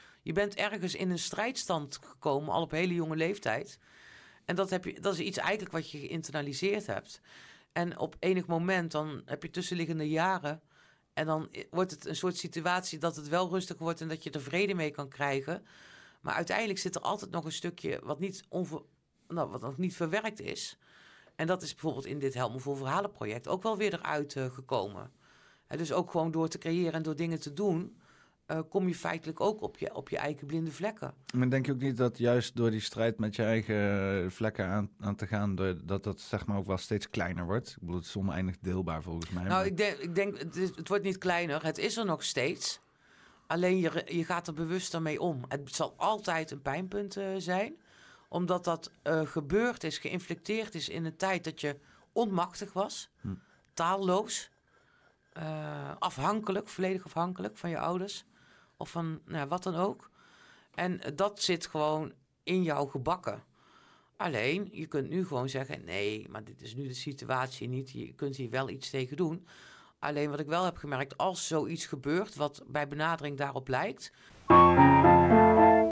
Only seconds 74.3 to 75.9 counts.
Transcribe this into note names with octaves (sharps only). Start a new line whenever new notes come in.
F2 A5 C#6
C#3 G5 A#5
F2 F5 A5
A3 F5 A5
E4 F5 A5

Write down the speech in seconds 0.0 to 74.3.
Je bent ergens in een strijdstand gekomen, al op hele jonge leeftijd. En dat, heb je, dat is iets eigenlijk wat je geïnternaliseerd hebt. En op enig moment dan heb je tussenliggende jaren. En dan wordt het een soort situatie dat het wel rustig wordt en dat je er vrede mee kan krijgen. Maar uiteindelijk zit er altijd nog een stukje wat niet, onver, nou, wat nog niet verwerkt is. En dat is bijvoorbeeld in dit Help Me Vol Verhalen project ook wel weer eruit eh, gekomen. Hè, dus ook gewoon door te creëren en door dingen te doen, eh, kom je feitelijk ook op je, op je eigen blinde vlekken. Maar denk je ook niet dat juist door die strijd met je eigen vlekken aan, aan te gaan, door- dat dat zeg maar ook wel steeds kleiner wordt? Ik bedoel, het is oneindig deelbaar volgens mij. Nou, maar- ik denk, ik denk het, is- het wordt niet kleiner. Het is er nog steeds. Alleen je, je gaat er bewuster mee om. Het zal altijd een pijnpunt eh, zijn. Omdat dat eh, gebeurd is, geïnflicteerd is in een tijd dat je onmachtig was. Taalloos. eh, afhankelijk, volledig afhankelijk van je ouders. Of van nou, wat dan ook. En dat zit gewoon in jou gebakken. Alleen, je kunt nu gewoon zeggen: nee, maar dit is nu de situatie niet. Je kunt hier wel iets tegen doen. Alleen wat ik wel heb gemerkt, als zoiets gebeurt wat bij benadering daarop lijkt,